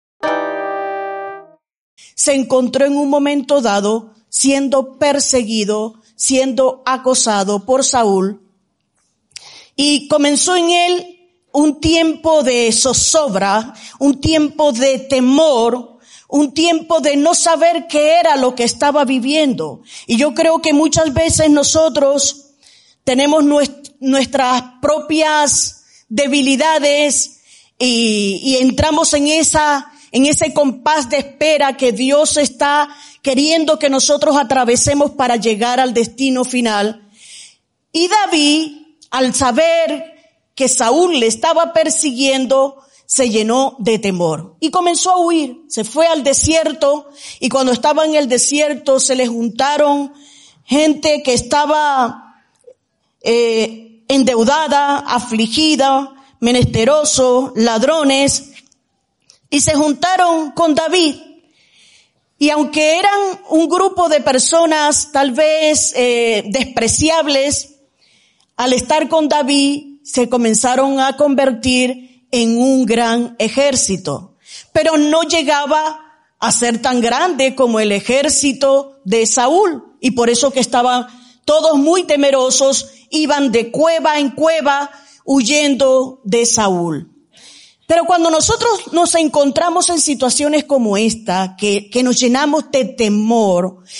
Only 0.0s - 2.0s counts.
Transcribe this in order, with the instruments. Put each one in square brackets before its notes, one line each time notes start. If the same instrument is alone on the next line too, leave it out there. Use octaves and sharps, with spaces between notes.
[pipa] E3 D#4 [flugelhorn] G4 [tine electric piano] D5 G5